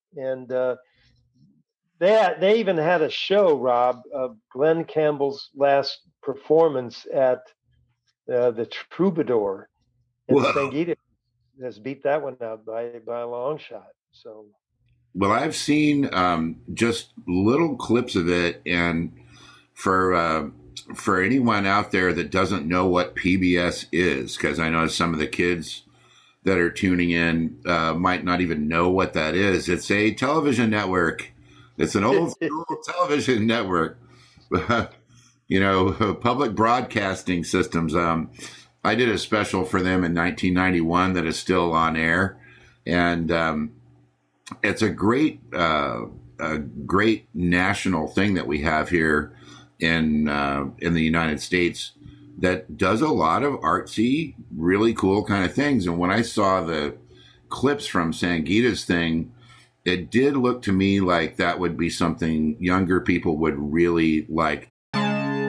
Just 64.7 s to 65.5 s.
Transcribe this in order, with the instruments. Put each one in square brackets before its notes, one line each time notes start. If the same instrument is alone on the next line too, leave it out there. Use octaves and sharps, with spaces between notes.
[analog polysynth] C#3 G#3 A5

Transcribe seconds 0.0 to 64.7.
And uh, they had, they even had a show, Rob, of Glen Campbell's last performance at uh, the Troubadour, and Whoa. Sangeeta has beat that one out by by a long shot. So Well, I've seen um, just little clips of it, and for uh, for anyone out there that doesn't know what PBS is, because I know some of the kids that are tuning in uh, might not even know what that is. It's a television network. It's an old school television network. you know, public broadcasting systems. Um, I did a special for them in 1991 that is still on air, and um, it's a great, uh, a great national thing that we have here in uh, in the United States that does a lot of artsy, really cool kind of things. And when I saw the clips from Sangeeta's thing, it did look to me like that would be something younger people would really like